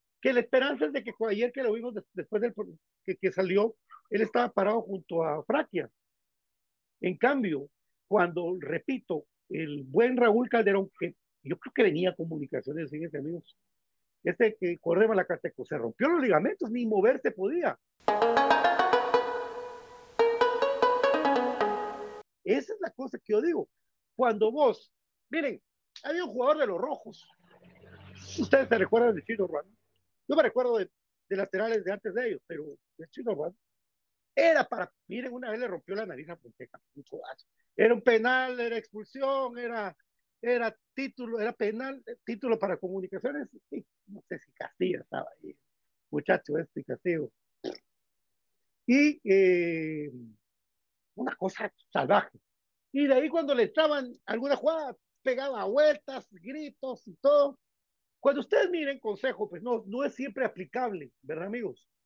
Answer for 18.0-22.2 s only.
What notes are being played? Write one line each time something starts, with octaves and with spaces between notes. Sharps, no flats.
G#3
A#3
C#4
D#4
F4
F#4
B4
B4
A#4
B4
C#5
B4
C#5
D#4
C#4
B3
G#3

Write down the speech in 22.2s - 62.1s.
Esa es la cosa que yo digo. Cuando vos Miren, había un jugador de los rojos. Ustedes se recuerdan de Chino Ruano. Yo me recuerdo de, de, laterales de antes de ellos, pero de Chino Ruano. Era para, miren, una vez le rompió la nariz a Fonseca, un codazo. Era un penal, era expulsión, era, era título, era penal, título para comunicaciones. Y no sé si Castilla estaba ahí, muchacho este Castillo. Y eh, una cosa salvaje. Y de ahí cuando le estaban alguna jugada, pegaba vueltas, gritos y todo. Cuando ustedes miren consejo, pues no, no es siempre aplicable, ¿verdad, amigos?